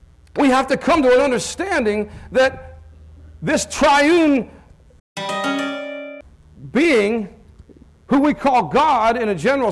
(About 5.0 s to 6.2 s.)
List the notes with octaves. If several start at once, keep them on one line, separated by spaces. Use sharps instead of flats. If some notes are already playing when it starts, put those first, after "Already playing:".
G3
D#5
C#4
D5